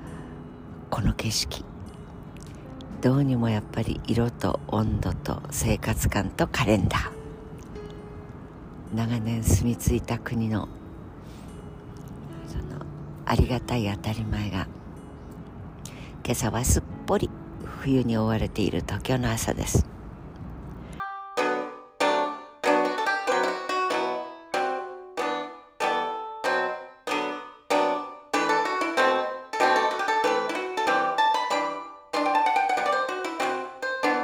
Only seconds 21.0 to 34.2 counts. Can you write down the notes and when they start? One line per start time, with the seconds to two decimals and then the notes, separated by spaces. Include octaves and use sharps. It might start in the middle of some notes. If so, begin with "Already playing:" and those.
Already playing: G4
21.37 D3 F#3 B3
22.00 C3 F#3 A3 D4
22.64 F#3 B3 D4 F#4
22.85 F#4
22.98 A4
23.06 G4
23.27 F#3 C4 B4
23.43 E4
23.48 F#4
23.69 F#4
23.90 B2 F#3 B3 E4
24.54 C3 G3 C4 F#4
25.17 E3 B3 D4
25.80 E3 G3 B3 A4
26.44 B2 F#3 C4
27.07 D3 F#3 B3
27.70 C3 F#3 B3 D4
28.33 E3 A3 D4 B4
28.49 A4
28.65 F#4
28.81 E4
28.97 B2 A3 C4
29.53 A4
29.60 B2 A3 C4 G4
29.76 A4
29.91 F#4
29.99 G4
30.08 A4
30.24 E3 A3 C4 B4
30.49 E4
30.55 F#4
30.77 A4
30.87 E3 G3 C4 G4
31.18 A5
31.34 B5
31.50 E3 G3 D4 B5
32.13 E3 A3 D4 C6
32.26 G5
32.35 A5
32.46 F#5
32.56 G5
32.69 F#5
32.77 C3 G3
32.86 D5
32.92 C5
33.09 F#4
33.24 E4
33.40 C3 G3 C4 F#4
33.82 C5
34.03 E3 B3 D4